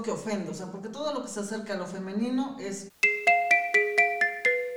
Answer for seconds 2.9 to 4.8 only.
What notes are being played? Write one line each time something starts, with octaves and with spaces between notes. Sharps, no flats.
G#4 C7 E7
F5 C7 E7
F5 B6 D7
G#4 B6 D7
F5 B6 D7
F5 A6 C7
B4 A6 C7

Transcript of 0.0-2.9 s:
que ofende, o sea, porque todo lo que se acerca a lo femenino es